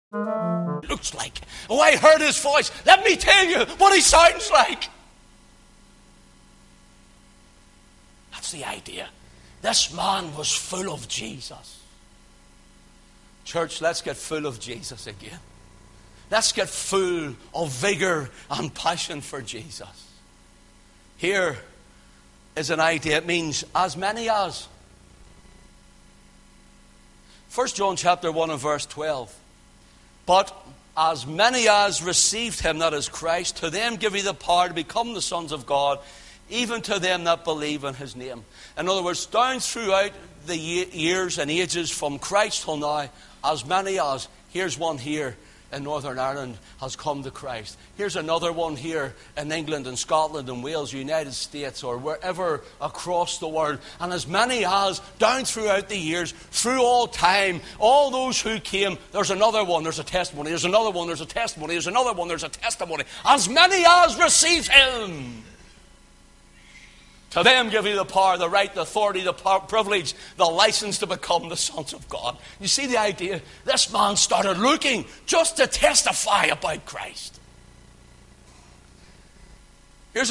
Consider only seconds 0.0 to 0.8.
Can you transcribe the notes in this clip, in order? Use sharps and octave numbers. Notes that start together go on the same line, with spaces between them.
G#3 A#4
A3 D#5
F3
D3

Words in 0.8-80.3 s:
looks like. Oh, I heard his voice. Let me tell you what he sounds like. That's the idea. This man was full of Jesus. Church, let's get full of Jesus again. Let's get full of vigor and passion for Jesus. Here, is an idea. It means as many as. 1 John chapter 1 and verse 12. But as many as received him, that is Christ, to them give he the power to become the sons of God, even to them that believe in his name. In other words, down throughout the years and ages from Christ till now, as many as, here's one here, in Northern Ireland has come to Christ. Here's another one here in England and Scotland and Wales, United States, or wherever across the world. And as many as down throughout the years, through all time, all those who came, there's another one, there's a testimony, there's another one, there's a testimony, there's another one, there's a testimony. As many as received him. To them give you the power, the right, the authority, the power, privilege, the license to become the sons of God. You see the idea? This man started looking just to testify about Christ. Here's